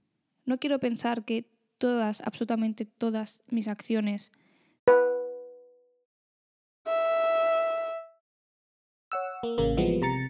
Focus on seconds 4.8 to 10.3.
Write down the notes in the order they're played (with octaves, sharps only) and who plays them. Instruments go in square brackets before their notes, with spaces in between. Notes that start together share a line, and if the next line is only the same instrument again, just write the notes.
[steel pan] B4
[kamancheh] E5
[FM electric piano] C#5 F#5 E6
A#3
A1 C#3 A#3
E3 F3 G3 G#3 B3
C3 A#5 A6 C#7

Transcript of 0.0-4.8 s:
no quiero pensar que todas, absolutamente todas mis acciones